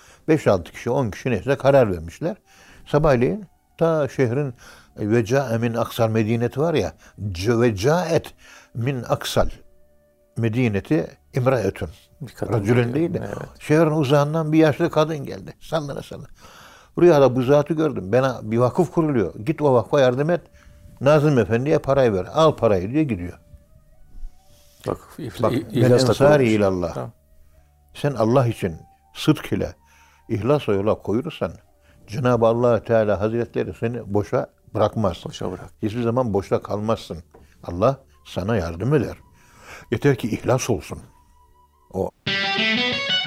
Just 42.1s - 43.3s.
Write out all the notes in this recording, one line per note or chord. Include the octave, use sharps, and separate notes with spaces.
G3
G4
A3
B3
C#5
F#5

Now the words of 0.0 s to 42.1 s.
5-6 kişi, 10 kişi neyse karar vermişler. Sabahleyin ta şehrin veca min aksal medineti var ya vecaet min aksal medineti kadın Racülün değil de. Evet. Şehrin uzağından bir yaşlı kadın geldi. Sallana sallana. Rüyada bu zatı gördüm. Bana bir vakıf kuruluyor. Git o vakfa yardım et. Nazım Efendi'ye parayı ver. Al parayı diye gidiyor. Bak, ifla, Bak, ben ihlas ensari ilallah. Tamam. Sen Allah için sıdk ile ihlasla yola koyursan Cenab-ı allah Teala Hazretleri seni boşa bırakmaz. Boşa bırak. Hiçbir zaman boşta kalmazsın. Allah sana yardım eder. Yeter ki ihlas olsun. O